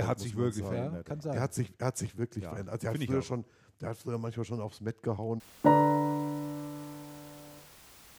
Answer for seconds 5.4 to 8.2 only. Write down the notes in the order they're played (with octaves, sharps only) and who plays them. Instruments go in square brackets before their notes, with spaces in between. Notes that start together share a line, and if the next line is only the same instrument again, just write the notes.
[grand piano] D3 B4 D5 A#5